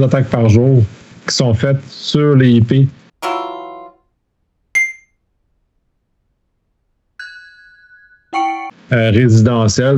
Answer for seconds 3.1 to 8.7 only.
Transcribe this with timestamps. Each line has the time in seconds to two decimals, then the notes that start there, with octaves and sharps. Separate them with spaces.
3.22 E3 F#3 E4 F4
4.75 C7
7.19 F#6 G#6
8.33 E4 F#5 G5 C#6 C#7 D7